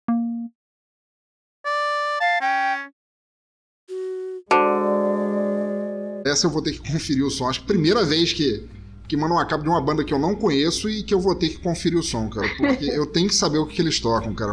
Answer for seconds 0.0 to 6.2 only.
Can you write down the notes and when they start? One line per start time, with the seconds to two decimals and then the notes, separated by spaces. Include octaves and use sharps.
0.08 A#3
1.66 D5
2.20 F5 A5
2.41 C#4 G5
3.89 F#4
4.51 D3 G#3 F#4 C5 D5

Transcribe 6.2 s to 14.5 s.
Essa eu vou ter que conferir o som. Acho que primeira vez que que mandam uma capa de uma banda que eu não conheço e que eu vou ter que conferir o som, cara. Porque eu tenho que saber o que, que eles tocam, cara.